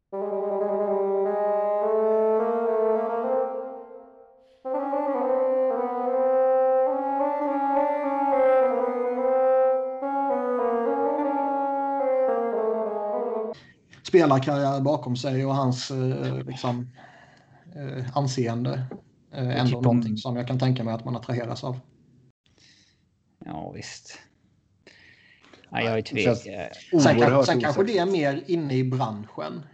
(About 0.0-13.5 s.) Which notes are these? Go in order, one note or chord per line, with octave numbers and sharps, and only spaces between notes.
G3
G#3
G3
G#3
G3
G#3
G3
G#3
G3
G#3
A3
A#3
A3
A#3
A#3
C4
C4
D4
C#4
D4
C#4
B3
C4
A#3
B3
C4
D4
C#4
D4
D4
C#4
D4
C#4
C4
B3
A#3
B3
B3
C4
C#4
B3
A#3
C#4
D4
D4
C#4
C4
A#3
G#3
A3
A3
G#3
B3
A#3
A3